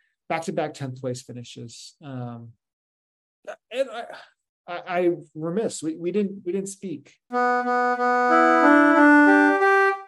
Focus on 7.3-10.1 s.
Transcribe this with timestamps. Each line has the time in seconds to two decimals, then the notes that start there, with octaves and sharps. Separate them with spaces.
7.32 B3
7.64 B3
7.97 B3
8.30 E4
8.63 D4
8.95 D4
9.27 G4
9.60 G4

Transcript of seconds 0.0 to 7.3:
back-to-back 10th place finishes. Um, and I I, I remiss. We, we didn't we didn't speak